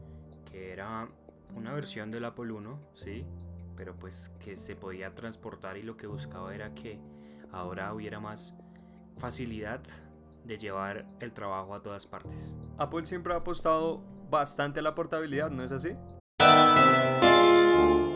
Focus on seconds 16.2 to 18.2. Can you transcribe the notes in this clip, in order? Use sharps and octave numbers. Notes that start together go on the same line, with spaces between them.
D#3 B3 D5 E5 F#5 G5 A5
C3 E5
G#3 F4 D5 A5 C6
D2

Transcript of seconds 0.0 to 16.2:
que era una versión del Apple I, ¿sí? Pero pues que se podía transportar y lo que buscaba era que ahora hubiera más facilidad de llevar el trabajo a todas partes. Apple siempre ha apostado bastante a la portabilidad, ¿no es así?